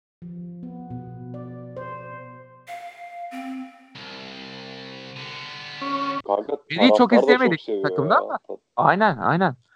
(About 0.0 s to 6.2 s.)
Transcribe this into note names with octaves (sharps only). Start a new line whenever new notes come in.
F3
B3
B2
D5
C5
F5
C4
C2
D3 B3
C#4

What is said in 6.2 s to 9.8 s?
Kanka Beni çok da izleyemedik seviyor takımda ya. ama. Aynen aynen.